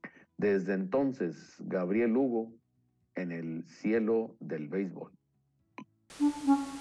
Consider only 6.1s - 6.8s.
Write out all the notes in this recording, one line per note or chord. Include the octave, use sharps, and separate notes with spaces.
D4
C#4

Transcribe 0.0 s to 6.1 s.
Desde entonces, Gabriel Hugo en el cielo del béisbol.